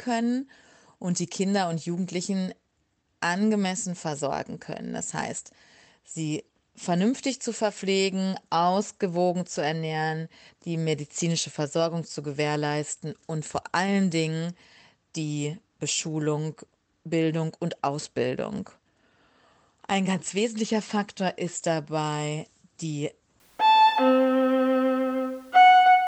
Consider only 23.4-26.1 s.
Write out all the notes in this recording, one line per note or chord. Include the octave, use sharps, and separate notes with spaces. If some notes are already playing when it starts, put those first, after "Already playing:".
A5
C4
F#5